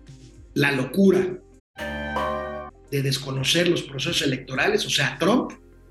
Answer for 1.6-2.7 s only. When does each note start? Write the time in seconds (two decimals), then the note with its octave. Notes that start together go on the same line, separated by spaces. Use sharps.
1.79 D2 D#4 D5 G5
2.16 C4 F#4 D5 D#5 B5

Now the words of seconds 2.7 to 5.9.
de desconocer los procesos electorales, o sea, Trump.